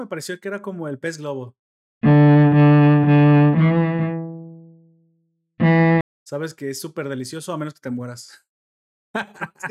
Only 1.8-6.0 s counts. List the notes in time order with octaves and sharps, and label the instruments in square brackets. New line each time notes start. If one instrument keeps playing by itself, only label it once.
[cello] D3
D3
D3
E3
E3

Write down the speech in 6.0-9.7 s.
Sabes que es súper delicioso a menos que te mueras.